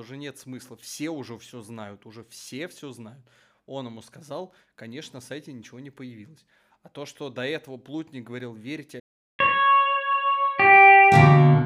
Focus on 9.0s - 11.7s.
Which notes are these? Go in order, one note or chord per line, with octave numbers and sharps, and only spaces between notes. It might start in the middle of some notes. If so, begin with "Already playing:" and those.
C#5
G4
B2 D3 A#3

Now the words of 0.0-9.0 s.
уже нет смысла, все уже все знают, уже все все знают. Он ему сказал, конечно, на сайте ничего не появилось. А то, что до этого Плутник говорил, верьте